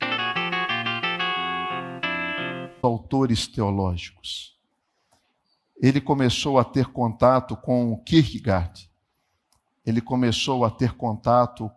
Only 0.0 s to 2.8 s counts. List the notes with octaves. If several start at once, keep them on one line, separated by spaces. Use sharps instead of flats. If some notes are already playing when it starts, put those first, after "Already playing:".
A#2 C4 D4
A4
F#4 G#4
F3 G4 A4
F#4 G#4
A#2 F4 G4
F4 G4
F3 G4 A4
F#4 G#4
F2
C3 F3
F2 D4 E4
C3 F3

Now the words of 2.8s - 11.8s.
autores teológicos. Ele começou a ter contato com Kierkegaard ele começou a ter contato